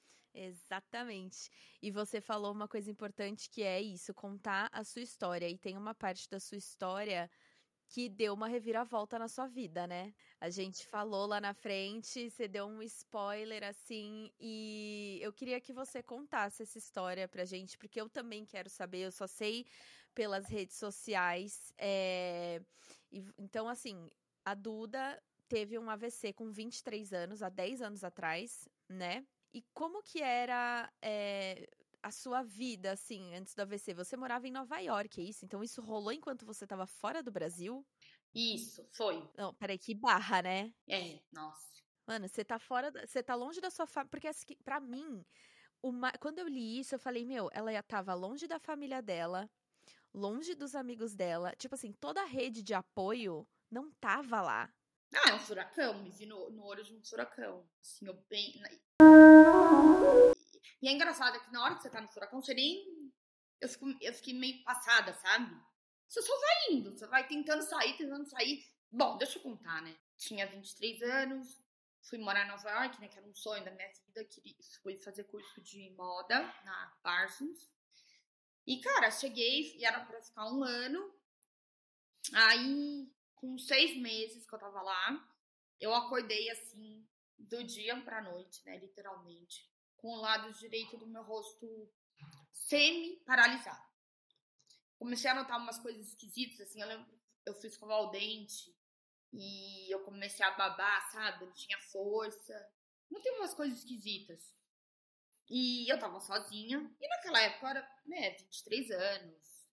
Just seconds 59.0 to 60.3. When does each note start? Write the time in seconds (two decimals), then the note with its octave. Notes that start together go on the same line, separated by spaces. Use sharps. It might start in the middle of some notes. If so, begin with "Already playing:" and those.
Already playing: D#4
59.44 E4
59.53 F#4
59.62 E4
59.72 C#4
59.82 D#4
59.92 F#4
60.02 C#5
60.12 B4